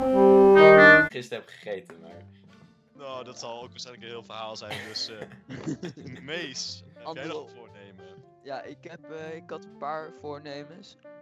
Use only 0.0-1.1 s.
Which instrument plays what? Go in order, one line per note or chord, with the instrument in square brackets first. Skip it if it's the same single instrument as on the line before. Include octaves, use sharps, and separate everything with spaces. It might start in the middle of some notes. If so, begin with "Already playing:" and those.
Already playing: [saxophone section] C4
G3
[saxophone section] D#3 [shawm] D#4
[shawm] D4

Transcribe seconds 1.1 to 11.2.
gisteren heb gegeten, maar... nou, dat zal ook waarschijnlijk een heel verhaal zijn. Dus, eh Mees, heb jij Andere- nog een voornemen? Ja, ik, heb, eh, ik had een paar voornemens.